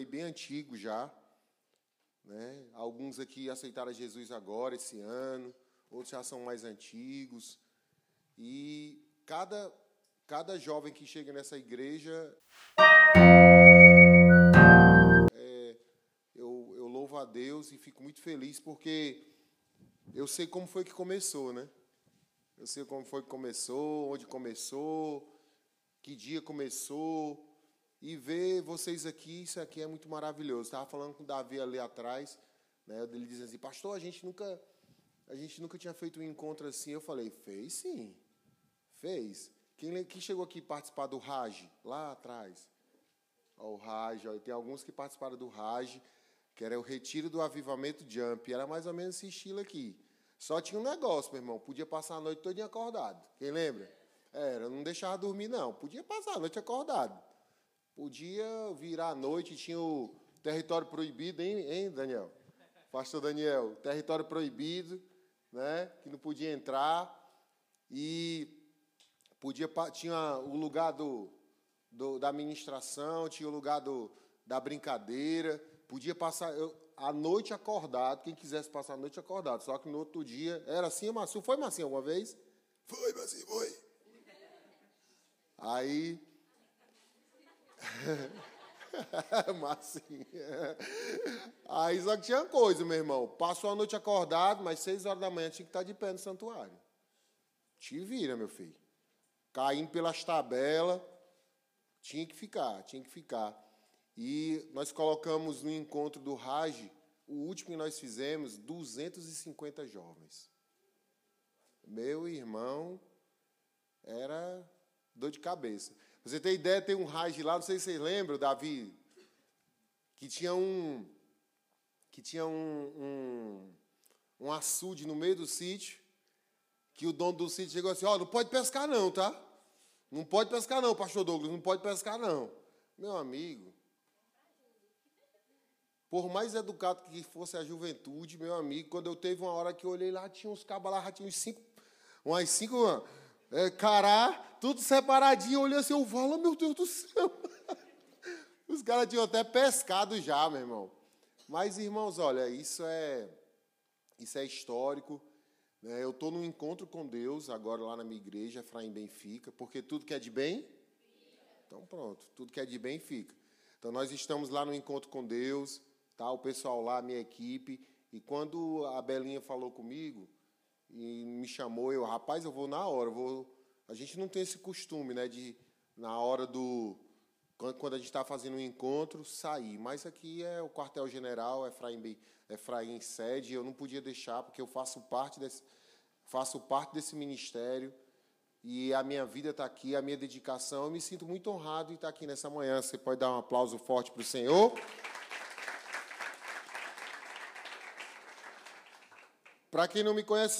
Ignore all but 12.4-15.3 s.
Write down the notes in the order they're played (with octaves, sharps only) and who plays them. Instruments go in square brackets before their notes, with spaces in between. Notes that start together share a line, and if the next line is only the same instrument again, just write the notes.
[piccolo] D#5 [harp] A#5 D6 G6
[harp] F2 [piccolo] C#7
[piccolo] F#6
[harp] D#1 [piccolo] G6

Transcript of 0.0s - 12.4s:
bem antigo já. Né? Alguns aqui aceitaram Jesus agora, esse ano, outros já são mais antigos. E cada, cada jovem que chega nessa igreja,